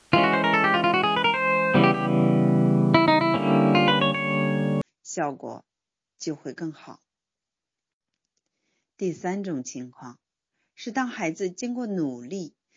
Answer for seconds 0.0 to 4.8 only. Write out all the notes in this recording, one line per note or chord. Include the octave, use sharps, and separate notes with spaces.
E3 G#3 C#4 F4
F#4
C5
A#4
A4
G4
F4
F4
F#4
G#4
B4
A#4
C5
C#3 E3 G3 B3
G4
G4
E4
D#4
E4
D3 G3 A#3 C#4
F4
B4
C#5
C#5